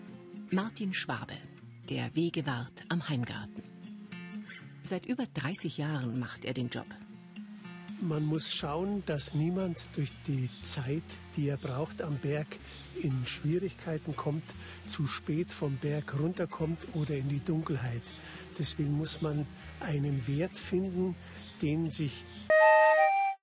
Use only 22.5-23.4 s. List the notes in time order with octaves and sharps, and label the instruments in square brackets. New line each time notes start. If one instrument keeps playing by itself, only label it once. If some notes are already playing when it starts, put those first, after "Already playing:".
Already playing: [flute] D#5
[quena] A5
G5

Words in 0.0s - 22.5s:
Martin Schwabe der Wegewart am Heimgarten. Seit über 30 Jahren macht er den Job. Man muss schauen, dass niemand durch die Zeit, die er braucht am Berg, in Schwierigkeiten kommt, zu spät vom Berg runterkommt oder in die Dunkelheit. Deswegen muss man einen Wert finden, den sich